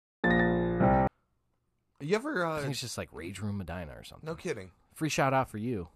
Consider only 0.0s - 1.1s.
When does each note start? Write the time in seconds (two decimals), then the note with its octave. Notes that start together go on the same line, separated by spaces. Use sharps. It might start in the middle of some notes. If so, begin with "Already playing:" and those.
0.24 A#1 A#2 F3 A6
0.31 A#6
0.39 A6
0.80 C2 C3 G3